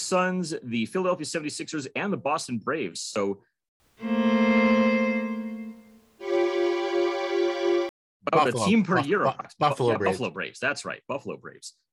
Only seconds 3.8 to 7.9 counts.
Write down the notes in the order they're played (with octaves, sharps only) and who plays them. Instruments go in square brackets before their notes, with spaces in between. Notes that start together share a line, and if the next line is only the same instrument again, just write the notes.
[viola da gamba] A3 A#3 C5
[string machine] F4 G4 C#5 B5 C#6 D6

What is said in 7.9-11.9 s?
about Buffalo. a team per Buff- year. Bu- Buffalo yeah, Braves. Buffalo Braves. That's right. Buffalo Braves.